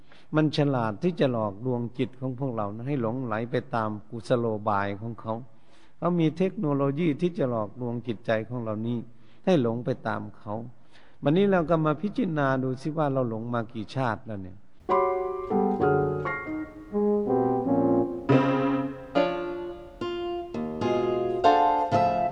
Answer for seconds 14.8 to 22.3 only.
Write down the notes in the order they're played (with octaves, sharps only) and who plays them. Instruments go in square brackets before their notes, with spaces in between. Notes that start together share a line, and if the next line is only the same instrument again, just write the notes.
[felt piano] F#4 G4 C#5 B5 C6 D6
G3 G#3 B3 G4 A4
F#2 D3 F#4 G#4 F#5 F6
C#6 F6 A#6 C7
D#4
[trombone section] G#3
B2 B3 C4 G4
A#2 F3 C4 C#4
[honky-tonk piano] C#3 C4
[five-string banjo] F3 D4 F4 C#5
[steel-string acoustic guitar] F4
D#2
B2 G#3 F4 G#4
D4 G#4 A4 C5 F5 F#5
C#3 F3 A3 D#5 E5